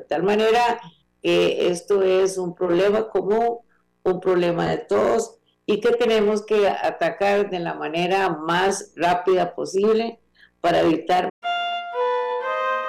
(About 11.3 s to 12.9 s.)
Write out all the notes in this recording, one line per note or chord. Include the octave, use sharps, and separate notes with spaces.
F5
B4 A5
C5 D#5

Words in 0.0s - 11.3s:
tal manera que esto es un problema común, un problema de todos y que tenemos que atacar de la manera más rápida posible para evitar